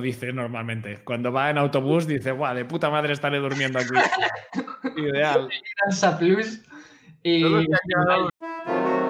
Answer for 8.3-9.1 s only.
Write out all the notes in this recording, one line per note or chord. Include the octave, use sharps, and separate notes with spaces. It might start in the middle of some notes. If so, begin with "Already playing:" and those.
E4
C3 D#3 F3 F#3 A3 F4
F#3 F#4